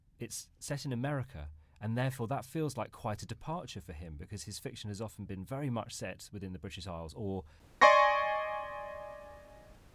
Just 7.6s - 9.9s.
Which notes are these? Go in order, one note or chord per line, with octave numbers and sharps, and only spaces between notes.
D5 D#5 G#5 C6 C#6 A#6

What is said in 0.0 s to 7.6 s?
it's set in America, and therefore that feels like quite a departure for him because his fiction has often been very much set within the British Isles or